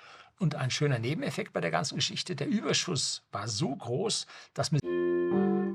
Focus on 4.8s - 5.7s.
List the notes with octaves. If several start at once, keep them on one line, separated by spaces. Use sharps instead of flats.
F2 F4
D3 G3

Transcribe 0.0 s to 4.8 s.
Und ein schöner Nebeneffekt bei der ganzen Geschichte, der Überschuss war so groß, dass man